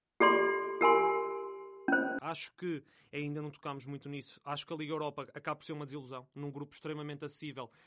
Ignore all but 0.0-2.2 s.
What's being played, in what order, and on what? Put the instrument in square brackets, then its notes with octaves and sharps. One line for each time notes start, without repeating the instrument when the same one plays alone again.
[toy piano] G4 A4 D5 C6
G4 A#4 G#5 C6
C#4 C5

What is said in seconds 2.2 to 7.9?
Acho que ainda não tocámos muito nisso. Acho que a Liga Europa acaba por ser uma desilusão, num grupo extremamente acessível,